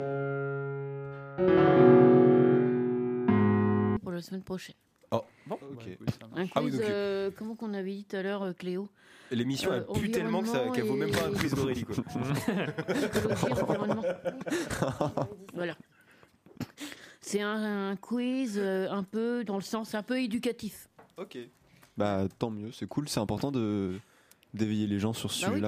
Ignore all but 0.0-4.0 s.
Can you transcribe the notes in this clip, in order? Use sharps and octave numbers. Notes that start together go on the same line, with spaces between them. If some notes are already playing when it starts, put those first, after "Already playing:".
Already playing: C#3
F#3
E3
D3
C#3
B2
G#2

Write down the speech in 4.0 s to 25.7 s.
pour la semaine prochaine. Oh, Bon, Ok. Un quiz, Ah oui, donc, euh, comment qu'on avait dit tout à l'heure, euh, Cléo l'émission Euh, elle pue tellement que ça- qu'elle vaut même pas un quiz d'Aurélie, quoi. Voilà. C'est un, un quiz euh, un peu dans le sens un peu éducatif. Ok. Bah tant mieux, c'est cool, c'est important de d'éveiller les gens sur ce Bah oui, sujet-là.